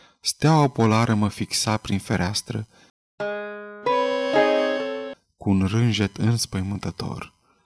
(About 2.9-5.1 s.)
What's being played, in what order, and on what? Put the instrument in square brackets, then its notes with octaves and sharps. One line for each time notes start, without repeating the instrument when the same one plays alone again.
[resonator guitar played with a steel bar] G#3
[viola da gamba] C4 C#5 [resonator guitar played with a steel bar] B4
[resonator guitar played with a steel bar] D#4 G#4 D#5
A4